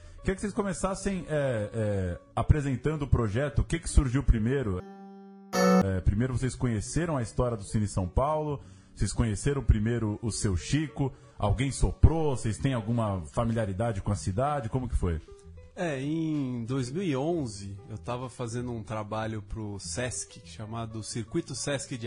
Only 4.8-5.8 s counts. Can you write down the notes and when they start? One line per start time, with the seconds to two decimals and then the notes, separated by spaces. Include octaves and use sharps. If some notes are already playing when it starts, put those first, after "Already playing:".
Already playing: G3
5.53 F#3 B3 F#4 A4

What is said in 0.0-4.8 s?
Queria que vocês começassem é, é, apresentando o projeto. O que, que surgiu primeiro?